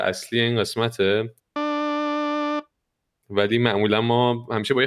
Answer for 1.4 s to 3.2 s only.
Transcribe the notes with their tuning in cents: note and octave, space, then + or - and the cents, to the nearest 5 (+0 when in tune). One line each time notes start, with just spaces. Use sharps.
D4 +15